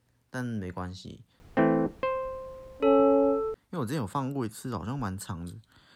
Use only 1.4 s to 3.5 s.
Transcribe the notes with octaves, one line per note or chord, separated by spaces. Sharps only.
E3 A3 C4
C5
C#4 A4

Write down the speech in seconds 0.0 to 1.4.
但没关系，